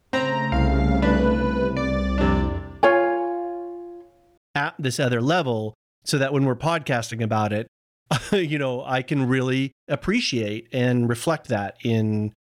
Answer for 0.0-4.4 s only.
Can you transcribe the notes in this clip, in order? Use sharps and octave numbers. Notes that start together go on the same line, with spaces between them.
C#3 A3 C4 A#5
C2 F5
D4 B4
D5
F2 C3 D4
F4 C#5 G#5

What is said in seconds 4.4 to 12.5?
at this other level. So that when we're podcasting about it, you know, I can really appreciate and reflect that in